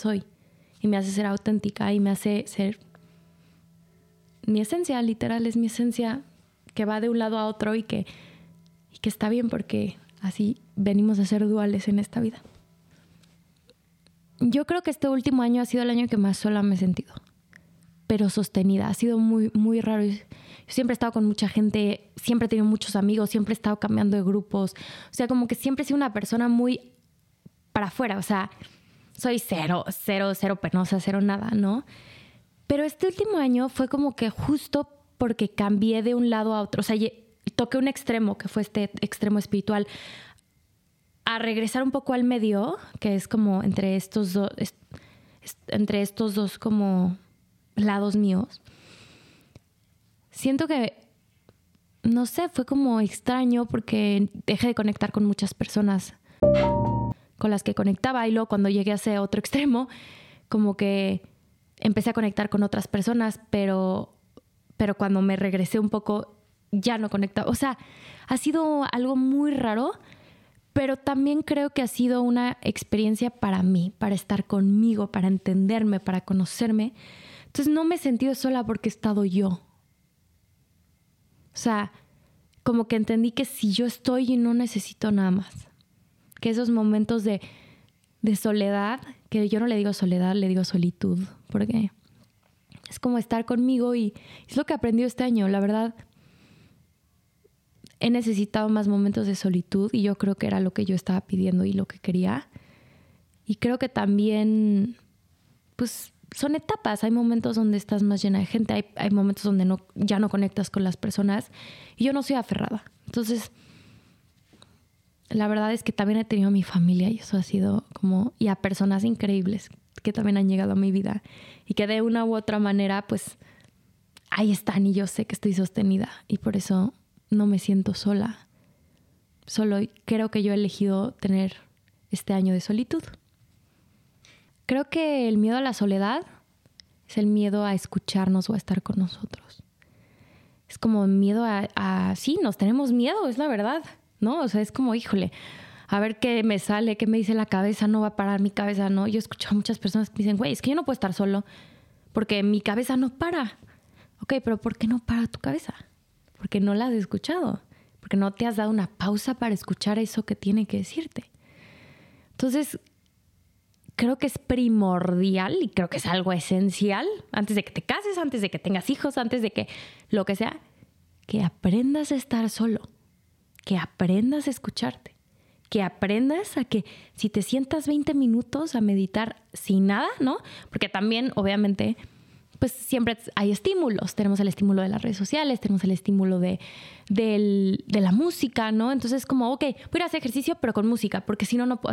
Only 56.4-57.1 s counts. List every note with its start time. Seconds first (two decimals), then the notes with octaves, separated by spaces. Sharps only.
56.42 C2 D5
56.63 A#5
56.75 A#2
56.85 A#5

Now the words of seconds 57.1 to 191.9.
con las que conectaba y luego cuando llegué a ese otro extremo, como que empecé a conectar con otras personas, pero, pero cuando me regresé un poco ya no conectaba. O sea, ha sido algo muy raro pero también creo que ha sido una experiencia para mí, para estar conmigo, para entenderme, para conocerme. Entonces no me he sentido sola porque he estado yo. O sea, como que entendí que si yo estoy y no necesito nada más. Que esos momentos de, de soledad, que yo no le digo soledad, le digo solitud, porque es como estar conmigo y es lo que he aprendido este año. La verdad, he necesitado más momentos de solitud y yo creo que era lo que yo estaba pidiendo y lo que quería. Y creo que también, pues son etapas, hay momentos donde estás más llena de gente, hay, hay momentos donde no, ya no conectas con las personas y yo no soy aferrada. Entonces, la verdad es que también he tenido a mi familia y eso ha sido como, y a personas increíbles que también han llegado a mi vida y que de una u otra manera, pues ahí están y yo sé que estoy sostenida y por eso no me siento sola. Solo creo que yo he elegido tener este año de solitud. Creo que el miedo a la soledad es el miedo a escucharnos o a estar con nosotros. Es como miedo a, sí, nos tenemos miedo, es la verdad, ¿no? O sea, es como, híjole, a ver qué me sale, qué me dice la cabeza, no va a parar mi cabeza, ¿no? Yo escucho a muchas personas que dicen, güey, es que yo no puedo estar solo porque mi cabeza no para. Ok, pero ¿por qué no para tu cabeza? Porque no la has escuchado, porque no te has dado una pausa para escuchar eso que tiene que decirte. Entonces, creo que es primordial y creo que es algo esencial antes de que te cases, antes de que tengas hijos, antes de que lo que sea, que aprendas a estar solo, que aprendas a escucharte, que aprendas a que si te sientas 20 minutos a meditar sin nada, ¿no? Porque también, obviamente, pues siempre hay estímulos. Tenemos el estímulo de las redes sociales, tenemos el estímulo de, la música, ¿no? Entonces, como, ok, voy a hacer ejercicio, pero con música, porque si no, no puedo